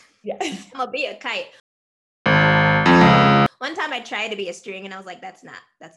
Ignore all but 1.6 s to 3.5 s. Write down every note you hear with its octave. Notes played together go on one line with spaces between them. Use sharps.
G#1
F2
C#2